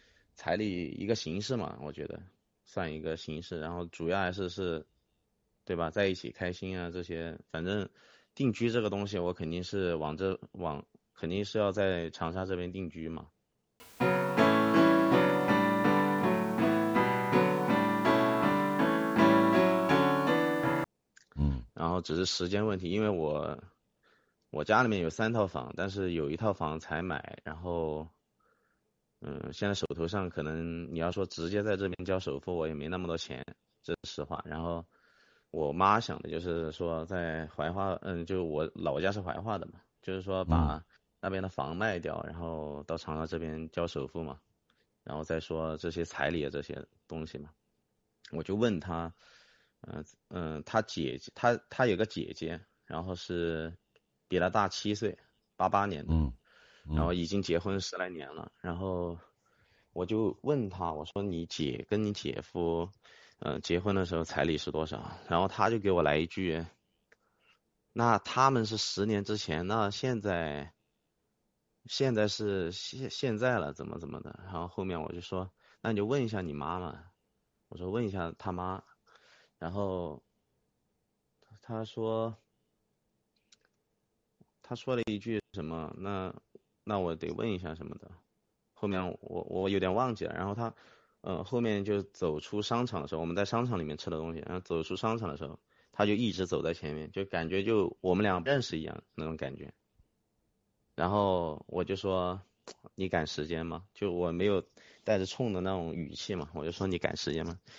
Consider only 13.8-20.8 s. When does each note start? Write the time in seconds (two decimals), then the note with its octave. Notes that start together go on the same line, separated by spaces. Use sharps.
14.00 C#3 F#3 B3
14.37 A2 E3 A3 C#4 E4
14.74 E3 G3 C#4 E4
15.11 C#3 F#3 B3 D4
15.48 A2 G3 D4
15.84 D3 G3 B3 D4
16.21 A2 F#3 A3
16.58 A2 E3 B3 E4
16.95 B2 G3 B3
17.32 D3 F#3 B3
17.68 A2 G3 D4
18.05 B2 A3 C#4 E4
18.42 D3 G3 D4
18.79 E3 A3 C#4
19.16 A2 E3 G3 C#4 E4
19.53 F#3 C#4 E4
19.89 D3 F#3 C#4
20.27 E3 B3 D4
20.63 C#3 E3 B3 D4